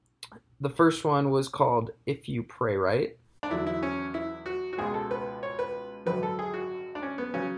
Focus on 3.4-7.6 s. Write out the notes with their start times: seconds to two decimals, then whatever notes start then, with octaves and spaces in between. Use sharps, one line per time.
3.43 D4
3.50 E2 D3 F#3 E4
3.67 E4
3.83 C#4
4.14 E4
4.46 F#4
4.73 F#4
4.78 C#2 B2 G#3 G#4
4.94 A4
5.11 B4
5.43 C#5
5.59 B4
6.06 G#1 F#2 D3 F#3 B4
6.23 A4
6.39 G#4
6.54 F#4
6.95 D4
7.03 C#4
7.18 B3
7.34 C#3 F#3 C#4